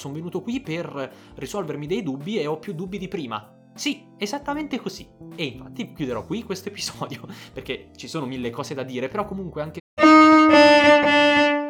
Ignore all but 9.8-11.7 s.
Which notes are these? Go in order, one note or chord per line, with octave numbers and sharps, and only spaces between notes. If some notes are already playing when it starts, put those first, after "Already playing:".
D#4
D4
D4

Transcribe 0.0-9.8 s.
sono venuto qui per risolvermi dei dubbi e ho più dubbi di prima. Sì, esattamente così. E infatti chiuderò qui questo episodio, perché ci sono mille cose da dire, però comunque anche